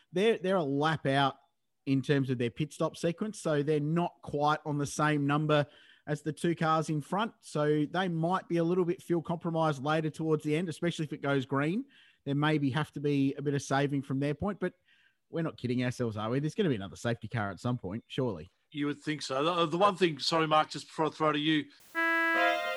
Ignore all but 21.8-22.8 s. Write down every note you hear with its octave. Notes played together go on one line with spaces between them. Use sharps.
E4
C5 D#5 F5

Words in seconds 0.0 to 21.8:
They're, they're a lap out in terms of their pit stop sequence. So they're not quite on the same number as the two cars in front. So they might be a little bit fuel compromised later towards the end, especially if it goes green. There maybe have to be a bit of saving from their point, but we're not kidding ourselves, are we? There's going to be another safety car at some point, surely. You would think so. The, the one thing, sorry, Mark, just before I throw to you,